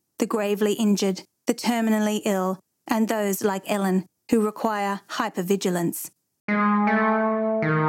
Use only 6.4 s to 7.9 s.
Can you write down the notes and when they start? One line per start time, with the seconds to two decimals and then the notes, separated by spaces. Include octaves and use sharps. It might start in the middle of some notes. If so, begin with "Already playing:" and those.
6.48 G#3
6.87 A3
7.62 D#3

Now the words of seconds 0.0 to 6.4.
the gravely injured, the terminally ill, and those like Ellen who require hypervigilance.